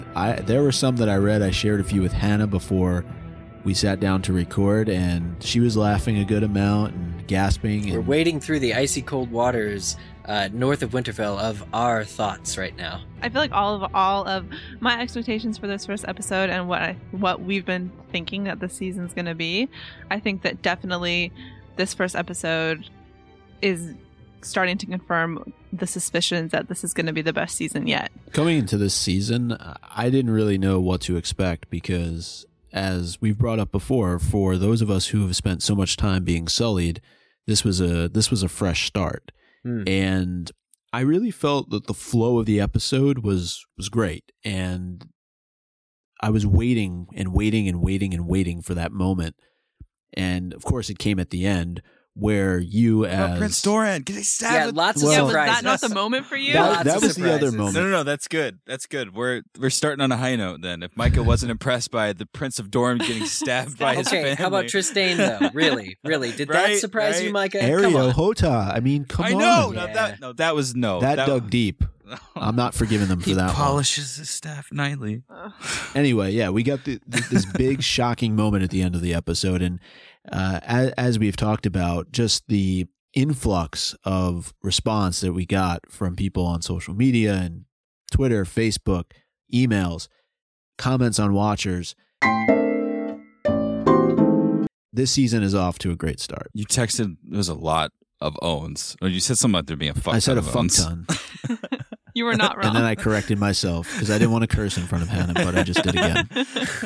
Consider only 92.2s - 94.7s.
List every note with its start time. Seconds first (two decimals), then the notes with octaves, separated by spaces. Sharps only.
92.22 A2 G5 C6 B6 C7
92.48 A3 C4 D4 A#4 E5
93.45 A1 D5
93.86 A#1 E3 C4 F#4 G4 C6
94.17 D#3 E3 G#3 A3 C4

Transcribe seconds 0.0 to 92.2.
I there were some that I read. I shared a few with Hannah before we sat down to record, and she was laughing a good amount and gasping. We're And wading through the icy cold waters uh, north of Winterfell of our thoughts right now. I feel like all of all of my expectations for this first episode and what I, what we've been thinking that the season's going to be, I think that definitely this first episode is starting to confirm the suspicions that this is going to be the best season yet. Coming into this season, I didn't really know what to expect because, as we've brought up before, for those of us who have spent so much time being sullied, this was a this was a fresh start, Hmm. and I really felt that the flow of the episode was was great, and I was waiting and waiting and waiting and waiting for that moment, and of course, it came at the end where you as Oh, Prince Doran getting stabbed. Yeah, with- lots Well- of yeah, was surprises. that not the moment for you? that, Lots that of was the other moment. No, no, no. That's good. That's good. We're we're starting on a high note. Then, if Micah wasn't impressed by the Prince of Doran getting stabbed by his okay, family, how about Trystane though? Really, really, did that Right, surprise you. Micah? Come on. Hotah. I mean, come I on. know. Yeah. No, that no, that was no. that, dug deep. I'm not forgiving them for He that one. polishes his staff nightly. Anyway, yeah, we got the, th- this big shocking moment at the end of the episode, and uh, as, as we've talked about, just the influx of response that we got from people on social media and Twitter, Facebook, emails, comments on Watchers.